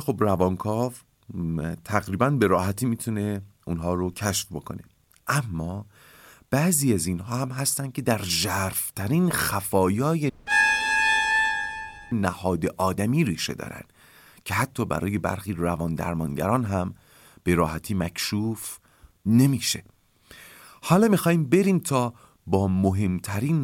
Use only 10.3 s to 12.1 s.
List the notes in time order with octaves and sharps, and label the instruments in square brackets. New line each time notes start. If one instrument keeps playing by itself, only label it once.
[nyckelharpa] G#5 A5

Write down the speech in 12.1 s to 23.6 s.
نهاد آدمی ریشه دارن که حتی برای برخی روان درمانگران هم به راحتی مکشوف نمیشه. حالا می‌خوایم بریم تا با مهمترین